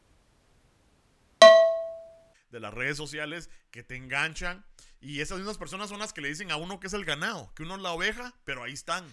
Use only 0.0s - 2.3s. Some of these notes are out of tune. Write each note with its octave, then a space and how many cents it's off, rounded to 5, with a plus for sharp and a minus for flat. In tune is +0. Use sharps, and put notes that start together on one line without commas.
E5 +0 C#6 -35